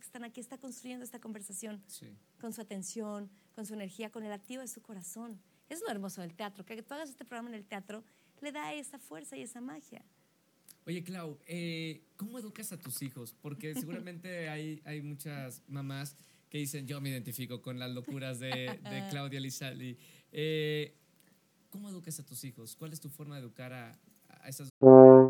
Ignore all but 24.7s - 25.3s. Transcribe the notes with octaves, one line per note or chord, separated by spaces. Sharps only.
C3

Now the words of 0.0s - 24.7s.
que están aquí está construyendo esta conversación Sí. con su atención, con su energía, con el activo de su corazón. Es lo hermoso del teatro, que tú hagas este programa en el teatro le da esa fuerza y esa magia. Oye, Clau, eh, ¿cómo educas a tus hijos? Porque seguramente hay, hay muchas mamás que dicen, yo me identifico con las locuras de, de Claudia Lizaldi. Eh, ¿Cómo educas a tus hijos? ¿Cuál es tu forma de educar a, a esas